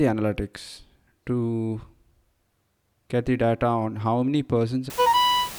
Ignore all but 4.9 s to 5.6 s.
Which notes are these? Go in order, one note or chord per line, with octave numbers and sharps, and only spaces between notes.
B4
A#5
B5